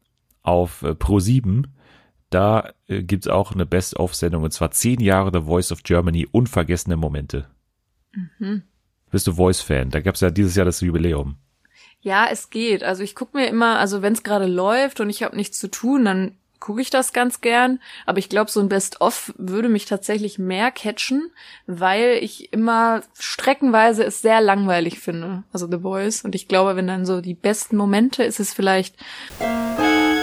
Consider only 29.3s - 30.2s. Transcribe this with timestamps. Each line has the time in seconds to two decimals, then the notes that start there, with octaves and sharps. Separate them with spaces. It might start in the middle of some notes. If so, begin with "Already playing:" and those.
29.40 A#3 C5 E5 F5
29.78 D#4 A4 C5 F#5 G#5 A5 G#6